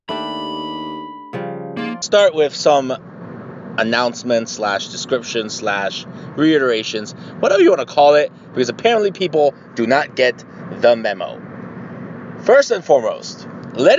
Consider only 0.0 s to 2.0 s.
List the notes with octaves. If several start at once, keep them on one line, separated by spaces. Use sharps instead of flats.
D#2 A3 D4 G4 B5
C#3 F3 G3
G#2 A#3 F4 D5